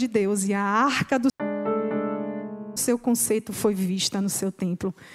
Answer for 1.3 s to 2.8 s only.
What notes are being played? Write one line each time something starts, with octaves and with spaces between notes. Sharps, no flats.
G#3 D4
A3 A4
G#3 D4